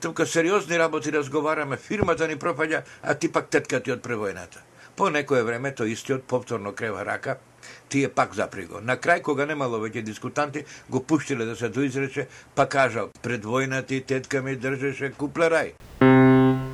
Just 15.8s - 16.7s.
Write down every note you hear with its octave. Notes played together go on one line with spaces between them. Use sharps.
C3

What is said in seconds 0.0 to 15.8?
тука сериозни работи разговараме, фирмата ни пропаѓа, а ти пак тетка ти од превојната. По некое време тој истиот повторно крева рака, тие пак заприго. На крај, кога немало веќе дискутанти, го пуштиле да се доизрече, па кажал, пред војната и тетка ми држеше куплерај.